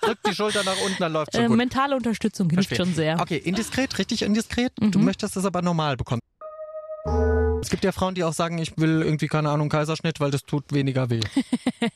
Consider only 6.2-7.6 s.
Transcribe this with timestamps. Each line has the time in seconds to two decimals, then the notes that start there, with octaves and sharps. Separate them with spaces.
6.41 D#5
7.06 D#2 B3 G#4 A4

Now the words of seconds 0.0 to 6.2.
Drückt die Schulter nach unten, dann läuft schon Äh, gut. mentale Unterstützung hilft Verstehe. schon sehr. Mhm. Okay, indiskret, richtig indiskret. Du möchtest es aber normal bekommen.